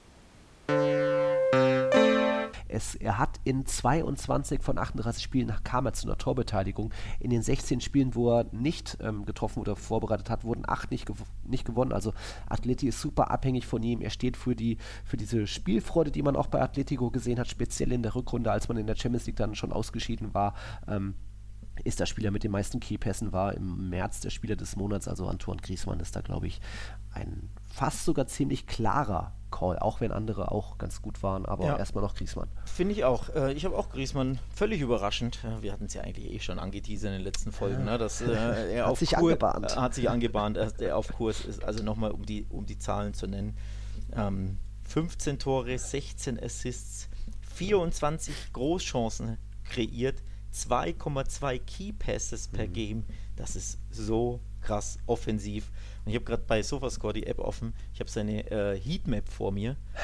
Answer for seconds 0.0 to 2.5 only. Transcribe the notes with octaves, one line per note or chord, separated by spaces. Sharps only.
D3 C5
C3
A3 C4 D5